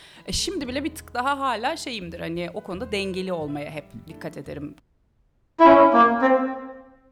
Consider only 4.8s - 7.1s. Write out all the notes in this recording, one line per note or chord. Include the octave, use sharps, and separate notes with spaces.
E4
C#4
A#3
C4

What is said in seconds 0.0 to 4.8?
E şimdi bile bir tık daha hala şeyimdir. Hani o konuda dengeli olmaya hep dikkat ederim